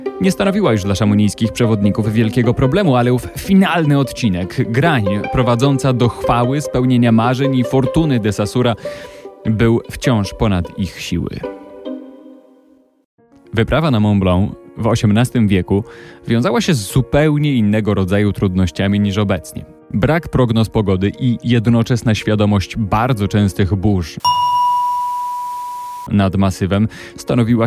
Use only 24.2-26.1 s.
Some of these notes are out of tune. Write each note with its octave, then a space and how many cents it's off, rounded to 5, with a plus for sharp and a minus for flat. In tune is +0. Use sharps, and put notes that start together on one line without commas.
B5 -15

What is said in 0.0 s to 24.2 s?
nie stanowiła już dla szamonijskich przewodników wielkiego problemu, ale ów finalny odcinek, grań prowadząca do chwały, spełnienia marzeń i fortuny de Sasura był wciąż ponad ich siły. Wyprawa na Mont Blanc w XVIII wieku wiązała się z zupełnie innego rodzaju trudnościami niż obecnie. Brak prognoz pogody i jednoczesna świadomość bardzo częstych burz